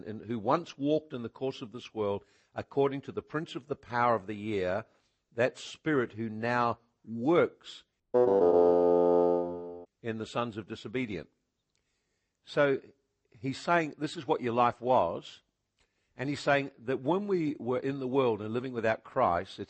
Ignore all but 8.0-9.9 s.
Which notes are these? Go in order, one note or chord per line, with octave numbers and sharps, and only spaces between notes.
B2
G2
F2
F2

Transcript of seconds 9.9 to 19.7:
in the sons of disobedience. So he's saying this is what your life was, and he's saying that when we were in the world and living without Christ, it